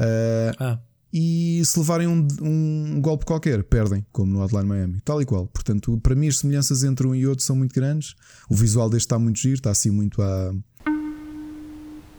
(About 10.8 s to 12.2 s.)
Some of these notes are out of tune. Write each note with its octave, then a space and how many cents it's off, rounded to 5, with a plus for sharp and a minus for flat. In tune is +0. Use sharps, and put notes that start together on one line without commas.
D#4 -40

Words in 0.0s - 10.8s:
Uh, ah. E se levarem um, um golpe qualquer, perdem, como no Hotline Miami, tal e qual. Portanto, para mim, as semelhanças entre um e outro são muito grandes. O visual deste está muito giro, está assim muito a